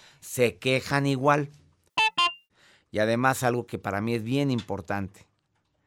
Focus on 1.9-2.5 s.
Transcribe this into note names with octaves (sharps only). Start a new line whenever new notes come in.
A4
F4